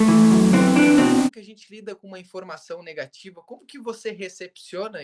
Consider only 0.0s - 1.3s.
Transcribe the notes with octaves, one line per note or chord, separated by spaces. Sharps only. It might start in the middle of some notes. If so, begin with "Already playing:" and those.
Already playing: A3
E3
F#2
E3 C4
E3 D4
B2 C4